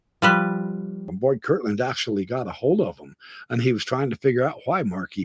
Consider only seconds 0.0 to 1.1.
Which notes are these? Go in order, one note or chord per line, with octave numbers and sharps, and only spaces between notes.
F3 G3 B4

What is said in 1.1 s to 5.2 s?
And Boyd Kirkland actually got a hold of him, and he was trying to figure out why Mark E.